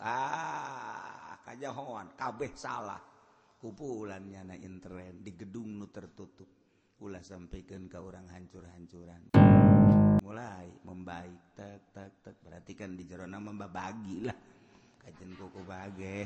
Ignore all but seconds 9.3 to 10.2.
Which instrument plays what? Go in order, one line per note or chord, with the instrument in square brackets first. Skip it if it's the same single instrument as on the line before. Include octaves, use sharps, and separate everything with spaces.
[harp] G#1 [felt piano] G2 A#2 C#3